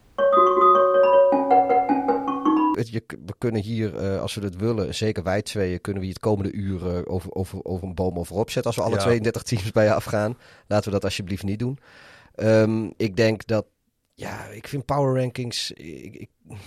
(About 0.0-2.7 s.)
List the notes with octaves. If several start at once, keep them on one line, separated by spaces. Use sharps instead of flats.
C#5 C#6
F#4 D#6
C#6
F#4 D#6
C#5 C#6
C#5
B5
C#5
C#4 G#5
B4 F#5
B4 F#5
C#4 G#5
B4 G#5
C#4 C#6
D#4 C#6
B5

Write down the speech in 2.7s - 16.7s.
Het, je, we kunnen hier, eh, als we het willen, zeker wij tweeën, kunnen we hier het komende uur eh, over, over, over een boom overop zetten. Als we alle Ja. 32 teams bij je afgaan. Laten we dat alsjeblieft niet doen. Ehm, ik denk dat, ja, ik vind power rankings, ik, ik,